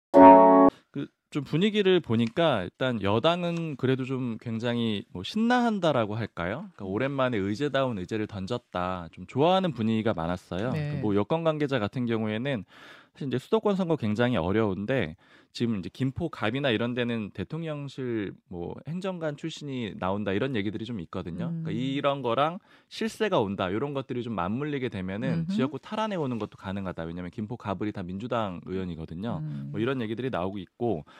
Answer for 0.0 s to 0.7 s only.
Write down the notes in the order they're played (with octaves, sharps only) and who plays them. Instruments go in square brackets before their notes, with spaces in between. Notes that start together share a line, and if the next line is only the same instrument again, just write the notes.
[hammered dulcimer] F#3 A3 C#4 F#4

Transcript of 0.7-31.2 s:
그 좀 분위기를 보니까 일단 여당은 그래도 좀 굉장히 뭐 신나한다라고 할까요? 그러니까 오랜만에 의제다운 의제를 던졌다. 좀 좋아하는 분위기가 많았어요. 네. 뭐 여권 관계자 같은 경우에는 사실 이제 수도권 선거 굉장히 어려운데 지금 이제 김포 갑이나 이런 데는 대통령실 뭐 행정관 출신이 나온다 이런 얘기들이 좀 있거든요. 음. 그러니까 이런 거랑 실세가 온다 이런 것들이 좀 맞물리게 되면은 음흠. 지역구 탈환해 오는 것도 가능하다. 왜냐하면 김포 갑을이 다 민주당 의원이거든요. 음. 뭐 이런 얘기들이 나오고 있고